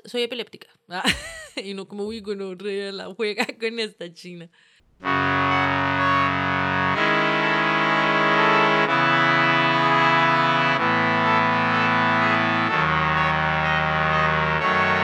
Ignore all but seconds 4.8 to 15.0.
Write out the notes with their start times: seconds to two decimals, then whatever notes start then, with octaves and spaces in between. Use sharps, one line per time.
5.02 F#2 C#3 F#3
5.50 F#5
5.98 C#5
6.94 D#3 G#3 C#4 E4 G#4
7.41 A4
7.89 G#4
8.37 A4
8.85 C#3 E3 B3 E4
9.81 G#4
10.76 A2 E3 B3
11.24 A4
11.72 A4
12.20 G#4
12.68 D#2 D#3 F#3 A4
13.16 C#5
13.63 D#5
14.11 D#5
14.59 F#2 D#3 F#3 A3 C#5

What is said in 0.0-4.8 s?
Soy epiléptica. Y no como, uy, no la juega con esta china.